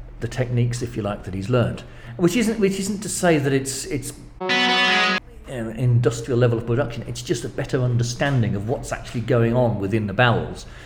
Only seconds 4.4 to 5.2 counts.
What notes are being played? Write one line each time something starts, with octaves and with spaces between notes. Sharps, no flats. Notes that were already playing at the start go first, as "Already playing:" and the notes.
Already playing: F#3
B3
B3
G#3